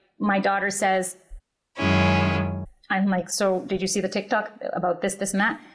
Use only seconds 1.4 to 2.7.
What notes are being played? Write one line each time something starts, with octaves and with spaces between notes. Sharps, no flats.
F#2 D#3 G#3 C#4 E4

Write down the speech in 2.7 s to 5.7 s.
I'm like, so did you see the TikTok about this, this, and that?